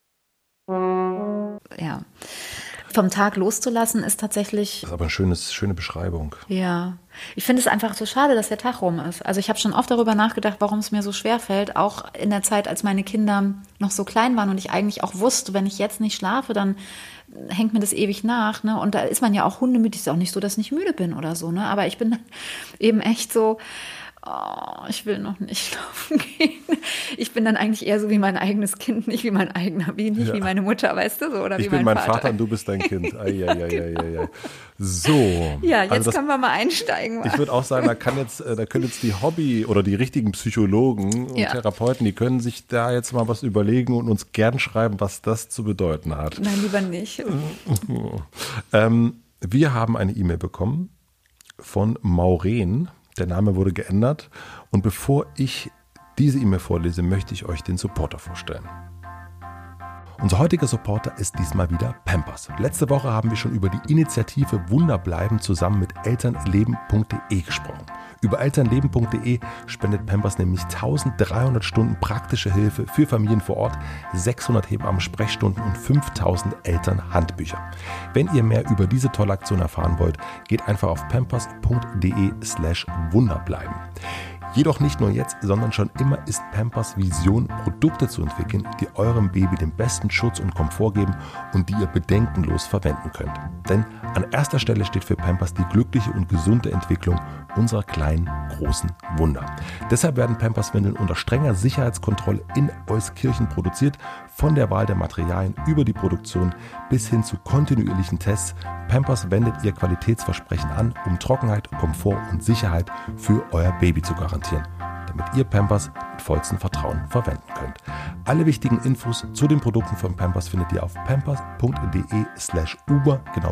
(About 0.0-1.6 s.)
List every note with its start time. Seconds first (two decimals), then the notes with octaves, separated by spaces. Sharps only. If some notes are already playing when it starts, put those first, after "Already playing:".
0.69 F#3
1.17 G#3